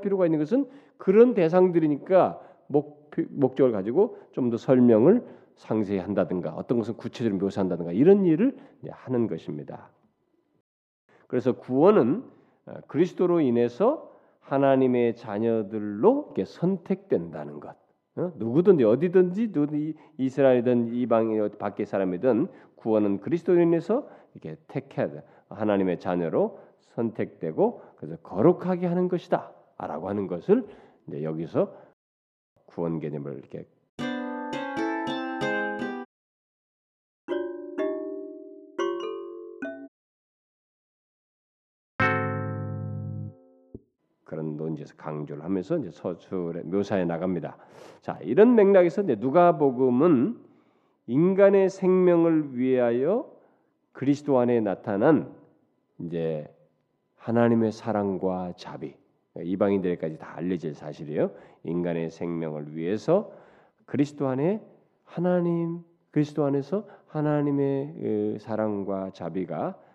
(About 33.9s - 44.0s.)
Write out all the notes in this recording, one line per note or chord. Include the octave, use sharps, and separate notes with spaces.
B3 D4 C5
C#4 B4 C5
E4 A4
C4 A5
G#3 C5
B3 G4
D4 F4 F#4 C#5 D5
D4 D#4 F4 G4 D#5
F4 G4 C#5 C6 C#6
A4 C6
C#4 E5
G#2 D3 D#3 C4 F#4 A4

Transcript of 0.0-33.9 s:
필요가 있는 것은 그런 대상들이니까 목, 목적을 가지고 좀 더 설명을 상세히 한다든가 어떤 것은 구체적으로 묘사한다든가 이런 일을 하는 것입니다. 그래서 구원은 어, 그리스도로 인해서 하나님의 자녀들로 선택된다는 것. 어? 누구든지 어디든지 누구든 이스라엘이든 이방 밖의 사람이든 구원은 그리스도로 인해서 이렇게 택해 하나님의 자녀로 선택되고 그래서 거룩하게 하는 것이다라고 하는 것을 이제 여기서 구원 개념을 이렇게